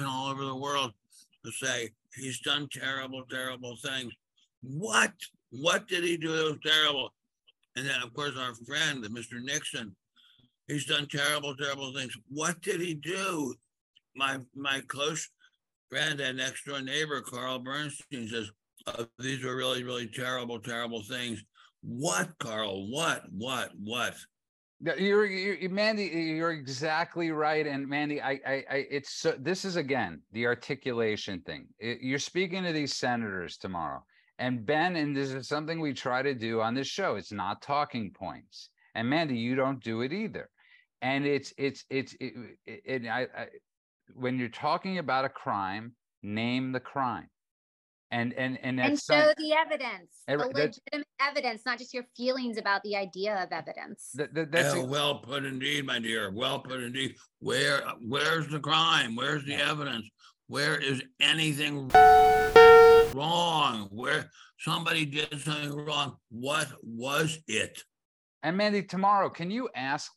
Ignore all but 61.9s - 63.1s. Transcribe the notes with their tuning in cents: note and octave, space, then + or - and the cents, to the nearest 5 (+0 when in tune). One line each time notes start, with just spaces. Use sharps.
A4 -10 F#5 +0
A#4 -35 F#5 +0